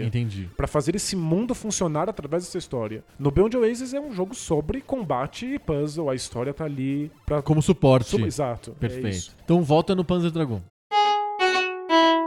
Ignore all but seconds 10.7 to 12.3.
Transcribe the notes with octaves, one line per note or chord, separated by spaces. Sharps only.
G#4
F#4
E4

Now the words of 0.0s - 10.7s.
Entendi. Pra fazer esse mundo funcionar através dessa história. No Beyond Oasis é um jogo sobre combate e puzzle. A história tá ali pra. Como suporte. Sobre- Exato. É Perfeito. isso. então volta no Panzer Dragon.